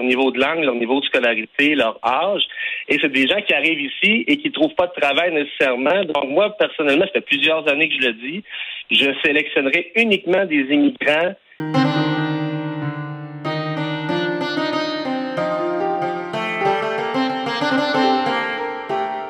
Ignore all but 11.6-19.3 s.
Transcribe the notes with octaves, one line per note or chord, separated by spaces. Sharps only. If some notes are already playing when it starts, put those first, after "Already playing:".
Already playing: D#3
D3 C4
D4
D#3
D#3
D3
D#3 D#4
D4
F3 D4
D4
D#4
D#4
C4
F3 D#4
F4
G4
F3
A3
G4
G3 A4
A3
A#3
C4
C4
A#3
D4
C4
D4
C4 A4
G4
A4
A#3
A#4
A3 G4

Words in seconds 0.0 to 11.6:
niveau de langue, leur niveau de scolarité, leur âge. Et c'est des gens qui arrivent ici et qui ne trouvent pas de travail nécessairement. Donc moi, personnellement, ça fait plusieurs années que je le dis, je sélectionnerai uniquement des immigrants